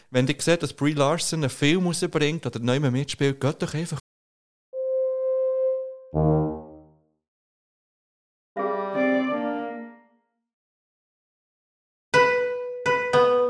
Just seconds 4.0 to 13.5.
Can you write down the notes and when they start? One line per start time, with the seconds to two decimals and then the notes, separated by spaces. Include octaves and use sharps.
4.74 C5
6.14 D#2
8.57 G3 G#4 E5
8.93 C4 D5
9.30 A#3 D4
12.14 B4
12.86 B4
13.13 B3